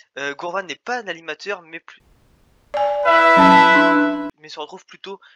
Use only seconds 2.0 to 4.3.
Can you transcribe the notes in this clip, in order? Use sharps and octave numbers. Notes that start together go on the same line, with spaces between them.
D5 G#5
E4 B4 E5
F#3 C#4 A5
D4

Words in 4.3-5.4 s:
se retrouve plutôt